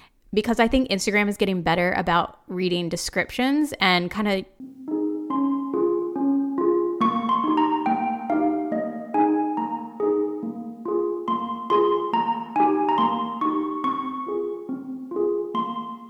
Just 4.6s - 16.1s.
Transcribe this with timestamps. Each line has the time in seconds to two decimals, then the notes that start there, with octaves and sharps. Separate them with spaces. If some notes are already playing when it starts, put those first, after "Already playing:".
Already playing: C4
4.88 D#4 G#4
5.30 C#4 C6
5.74 F4 G#4
6.16 C#4
6.58 F4 G#4
7.01 A#3 C#6
7.29 C6
7.44 D#4 G4
7.57 A#5
7.86 A#3 G5
8.30 D#4 G4 F5
8.71 A#3 D#5
9.14 D#4 G#4 G#5
9.57 A#3 A#5
10.00 D#4 G#4
10.43 A#3
10.85 F4 G#4
11.28 A#3 C6
11.70 F4 G#4 C6
12.13 A#3 A#5
12.56 D#4 G4 G#5
12.89 A#5
12.98 A#3 C6
13.41 D#4 G4 C#6
13.84 C4 C#6
14.27 F4 G#4
14.69 C4
15.11 F4 G#4
15.54 A#3 C6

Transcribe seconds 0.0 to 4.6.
because I think Instagram is getting better about reading descriptions and kind of